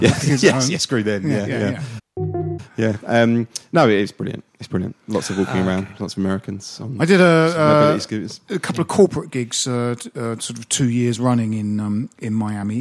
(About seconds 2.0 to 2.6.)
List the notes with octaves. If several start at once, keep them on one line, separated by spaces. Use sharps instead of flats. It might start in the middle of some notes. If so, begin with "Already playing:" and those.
G2 D#3 F#4
F4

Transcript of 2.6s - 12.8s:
yeah, yeah. Um, no, it's brilliant. It's brilliant. Lots of walking Ah, around, okay. lots of Americans. on I did a, uh, a couple of corporate gigs, uh, uh, sort of two years running in um, in Miami.